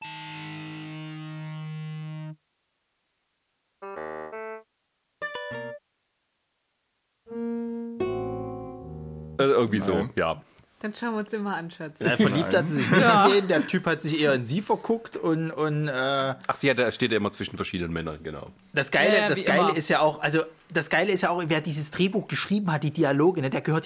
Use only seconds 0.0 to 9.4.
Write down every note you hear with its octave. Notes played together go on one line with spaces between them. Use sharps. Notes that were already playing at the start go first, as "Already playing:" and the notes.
D#3 A5
G3
D#2
A3
D5
B4
B2 A#3 A#4
A#3
A1 C4 F#4
D#2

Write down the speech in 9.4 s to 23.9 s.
Äh, irgendwie so, ja. Dann schauen wir uns den mal an, Schatz. äh, verliebt hat sie sich nicht in den. Der Typ hat sich eher in sie verguckt und, und äh, Ach, sie hat, da steht ja immer zwischen verschiedenen Männern, genau. Das Geile, Ja, ja, das Geile immer. ist ja auch, also das Geile ist ja auch, wer dieses Drehbuch geschrieben hat, die Dialoge, ne, der gehört